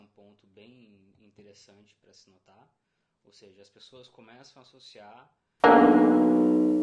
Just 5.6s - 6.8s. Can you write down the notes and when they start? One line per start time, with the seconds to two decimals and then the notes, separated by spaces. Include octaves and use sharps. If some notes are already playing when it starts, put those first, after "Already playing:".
5.64 B1 D3 G#3 A#3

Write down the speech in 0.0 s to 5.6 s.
é um ponto bem interessante para se notar. Ou seja, as pessoas começam a associar,